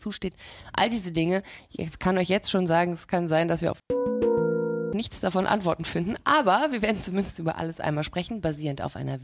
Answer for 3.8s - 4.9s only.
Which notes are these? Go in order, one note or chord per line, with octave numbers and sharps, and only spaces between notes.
C#4 B4
A3
F4 A#4
E3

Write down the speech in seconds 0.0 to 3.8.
zusteht. All diese Dinge, ich kann euch jetzt schon sagen, es kann sein, dass wir auf